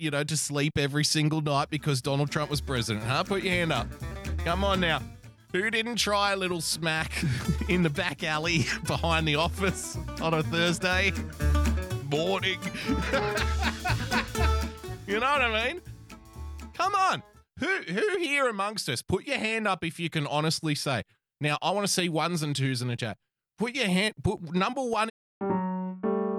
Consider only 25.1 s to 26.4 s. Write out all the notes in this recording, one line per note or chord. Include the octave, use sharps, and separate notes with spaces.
G3
F#3
G3 A3